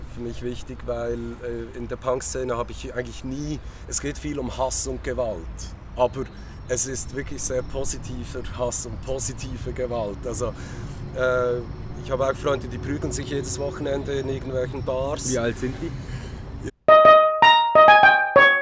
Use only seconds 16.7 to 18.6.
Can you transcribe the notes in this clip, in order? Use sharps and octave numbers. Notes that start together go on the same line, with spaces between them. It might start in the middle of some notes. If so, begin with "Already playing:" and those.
D#5
D#5
A#5
D#5
G#5
G5
C#5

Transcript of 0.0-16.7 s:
für mich wichtig, weil äh, in der Punk-Szene habe ich eigentlich nie, es geht viel um Hass und Gewalt, aber es ist wirklich sehr positiver Hass und positive Gewalt. Also äh, ich habe auch Freunde, die prügeln sich jedes Wochenende in irgendwelchen Bars. Wie alt sind die?